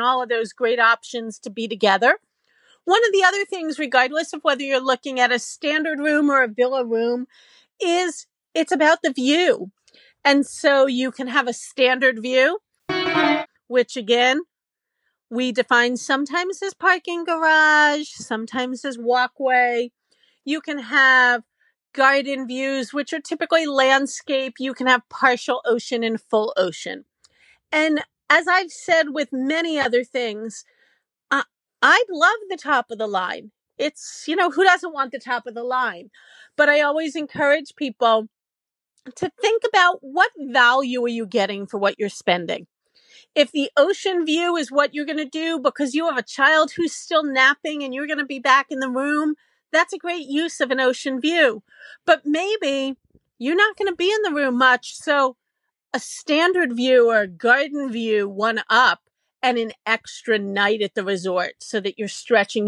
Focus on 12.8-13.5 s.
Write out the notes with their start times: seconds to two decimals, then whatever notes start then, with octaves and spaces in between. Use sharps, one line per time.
12.89 E4 F#4
13.06 E4 F#4
13.14 D#4 F4
13.23 D4 E4